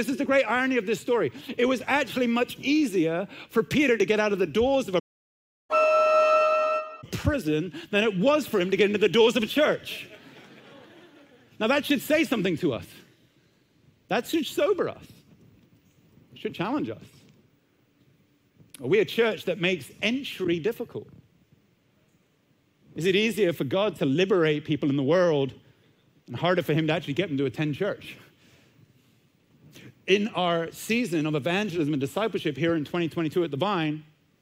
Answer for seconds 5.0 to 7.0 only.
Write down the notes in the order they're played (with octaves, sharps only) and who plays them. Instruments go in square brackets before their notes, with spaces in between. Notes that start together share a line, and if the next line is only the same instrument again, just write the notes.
[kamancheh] D#5 E6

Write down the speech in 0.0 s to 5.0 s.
This is the great irony of this story. It was actually much easier for Peter to get out of the doors of a